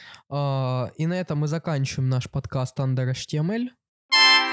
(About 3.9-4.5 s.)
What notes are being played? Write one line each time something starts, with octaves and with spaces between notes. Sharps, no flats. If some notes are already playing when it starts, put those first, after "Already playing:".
C4 E4 G4 A5 C6